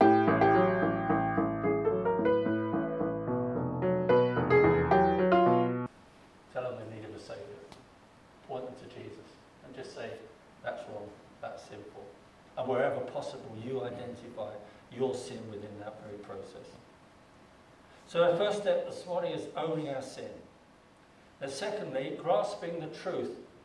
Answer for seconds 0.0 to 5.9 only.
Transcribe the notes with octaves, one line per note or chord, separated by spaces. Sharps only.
A2 G4
A1
G4
F#3
A1
A1
A1
A1 G#4
A4
F#3
A#4
A2
B4
A2
A1
A1
B2
F1
F#3
B2 B4
F1
G#4
E2
F#3 G4
F#3
F4
B2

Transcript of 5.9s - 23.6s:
Tell them they need a Saviour. Point them to Jesus and just say, that's wrong, that's simple. And wherever possible, you identify your sin within that very process. So our first step this morning is owning our sin. And secondly, grasping the truth